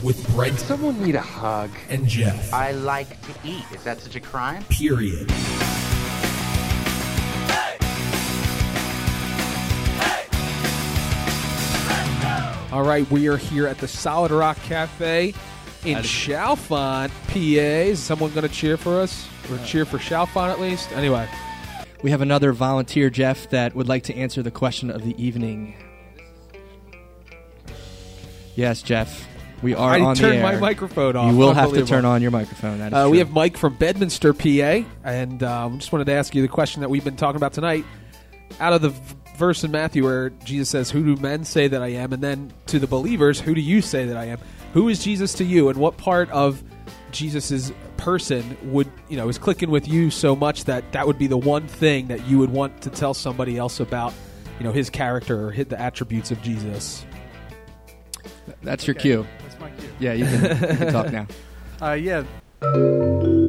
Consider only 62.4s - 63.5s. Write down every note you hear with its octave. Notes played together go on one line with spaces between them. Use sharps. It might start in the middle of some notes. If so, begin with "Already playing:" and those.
C#3 A#4 D5 E6
C4 F4 G#4 A#4 C5 D5
F#2 C4
E4 F#4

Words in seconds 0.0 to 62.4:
With Brent Someone need a hug. and Jeff. I like to eat. Is that such a crime? Period. All right, we are here at the Solid Rock Cafe in Chalfont, PA. Is someone going to cheer for us? Or cheer for Chalfont at least? Anyway, We have another volunteer, Geoff, that would like to answer the question of the evening. Yes, Geoff. We are I on turned the air. my microphone off. You will have to turn on your microphone. That is Uh, true. we have Mike from Bedminster, PA, and um, just wanted to ask you the question that we've been talking about tonight. Out of the v- verse in Matthew where Jesus says, "Who do men say that I am?" and then to the believers, "Who do you say that I am?" Who is Jesus to you, and what part of Jesus's person would you know is clicking with you so much that that would be the one thing that you would want to tell somebody else about, you know, his character or hit the attributes of Jesus? That's your cue. That's my cue. Yeah, you can, you can talk now. Uh, yeah,